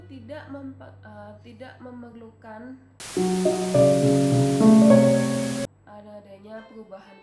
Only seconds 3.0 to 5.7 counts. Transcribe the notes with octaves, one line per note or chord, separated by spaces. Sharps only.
F#3
F#3 D#5
C#3 D5
C#3
C#3
A3
D5
C3 C#5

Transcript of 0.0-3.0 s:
tidak uh, tidak memerlukan